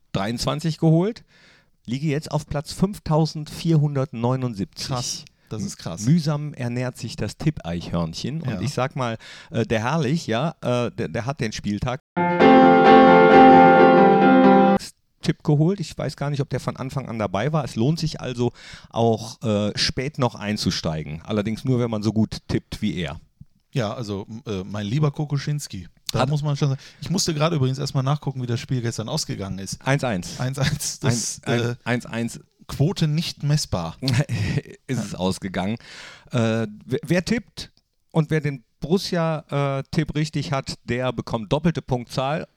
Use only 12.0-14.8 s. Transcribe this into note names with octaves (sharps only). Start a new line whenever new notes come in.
F3
A3 C4 G4
F3
A3 C4 G4
F3
A3 C4 G4
F3
A3 C4 G4
G3
C4 F4
G3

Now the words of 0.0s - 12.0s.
23 geholt. Liege jetzt auf Platz 5479. Krass. Das ist krass. Mühsam ernährt sich das Tipp-Eichhörnchen. Und Ja. ich sag mal, äh, der Herrlich, ja, äh, der, der hat den